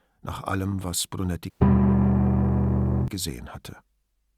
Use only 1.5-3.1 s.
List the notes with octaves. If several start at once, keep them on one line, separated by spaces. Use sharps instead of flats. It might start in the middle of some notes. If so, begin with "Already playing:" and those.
D#2 B2 G3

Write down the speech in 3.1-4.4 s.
gesehen hatte.